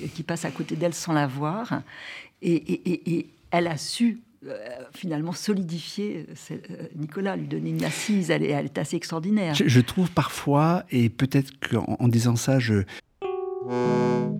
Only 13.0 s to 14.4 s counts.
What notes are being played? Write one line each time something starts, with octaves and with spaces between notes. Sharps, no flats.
F#4 G4
B2
D#3 G#3